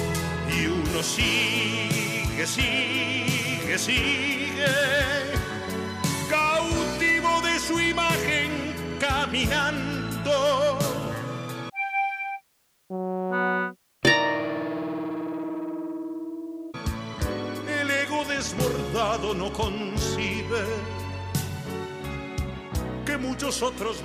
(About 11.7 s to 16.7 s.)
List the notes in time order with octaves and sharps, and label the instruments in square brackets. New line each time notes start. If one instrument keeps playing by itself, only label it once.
[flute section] G5
[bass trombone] F#3
[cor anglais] B3
[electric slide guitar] D#4 E4 A#4 [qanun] D5 A#5